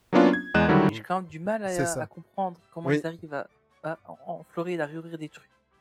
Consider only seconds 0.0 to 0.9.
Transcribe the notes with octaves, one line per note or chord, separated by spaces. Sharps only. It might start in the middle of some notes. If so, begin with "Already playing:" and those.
F#3 A#3 B3 C#4 D4 F4
G#6
E2 G#3 D#5 F#6 E7
D3 D#3 F#3 G3 E4 F#4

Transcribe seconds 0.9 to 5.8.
j'ai quand même du mal à, à comprendre comment Oui. ils arrivent à, à- en Floride à réouvrir des trucs.